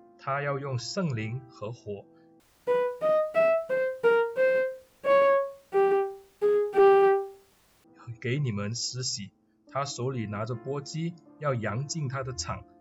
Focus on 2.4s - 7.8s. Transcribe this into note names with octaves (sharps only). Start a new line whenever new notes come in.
B4
D#5
E5
C5
A#4
C5
C#5
G4
G#4
G4